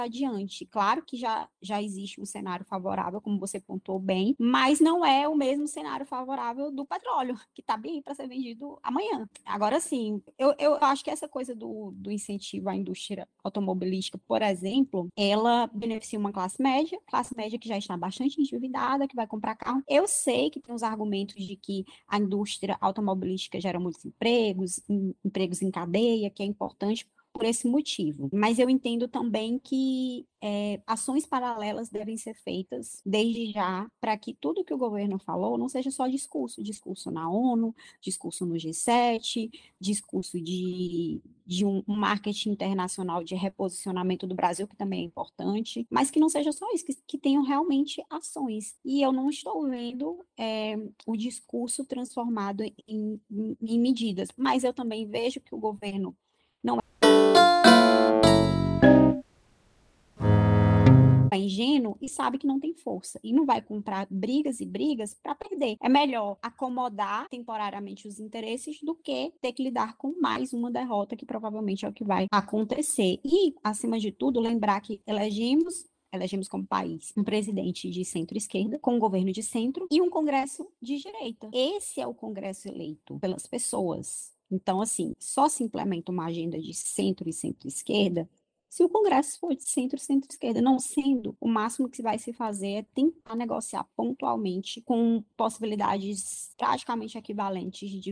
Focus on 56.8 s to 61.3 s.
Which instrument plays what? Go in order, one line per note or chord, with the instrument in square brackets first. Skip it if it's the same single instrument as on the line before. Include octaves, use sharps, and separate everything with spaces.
[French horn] G3 [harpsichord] A3 B4 [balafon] D4
[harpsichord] F4 F5
[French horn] A2 [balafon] A#3 [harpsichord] E4 F4 B4
[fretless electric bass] F#1 [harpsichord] E4 A#5
[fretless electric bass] C2 C3 [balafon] C4 D5 [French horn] D#4
[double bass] E2 G#2
[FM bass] C3